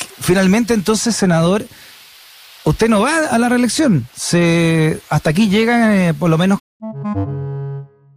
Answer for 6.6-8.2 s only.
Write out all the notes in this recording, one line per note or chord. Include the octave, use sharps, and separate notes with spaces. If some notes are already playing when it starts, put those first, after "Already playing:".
A3
C#3
G#3
G2
C#3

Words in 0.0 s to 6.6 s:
finalmente, entonces, senador, usted no va a la reelección. Se, ¿Hasta aquí llega, eh, por lo menos,